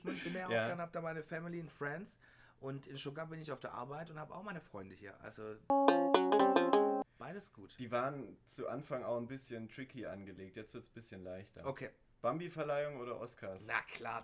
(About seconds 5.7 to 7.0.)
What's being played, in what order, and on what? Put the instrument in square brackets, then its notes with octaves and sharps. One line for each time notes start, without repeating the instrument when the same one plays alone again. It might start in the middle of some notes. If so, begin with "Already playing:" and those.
Already playing: [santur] C#4
[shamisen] F3
F#3
G#3
[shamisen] G3 [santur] C4
[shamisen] F3
G#3